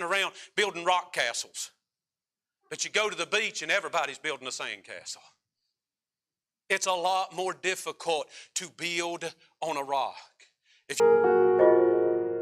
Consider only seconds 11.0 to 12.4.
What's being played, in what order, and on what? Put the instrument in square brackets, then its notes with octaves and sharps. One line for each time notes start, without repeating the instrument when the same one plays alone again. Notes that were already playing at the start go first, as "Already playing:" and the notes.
Already playing: [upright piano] G#4 A#4
F#4
[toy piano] F4 G#4 C5 D#5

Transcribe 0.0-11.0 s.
around building rock castles. But you go to the beach and everybody's building a sand castle. It's a lot more difficult to build on a rock. If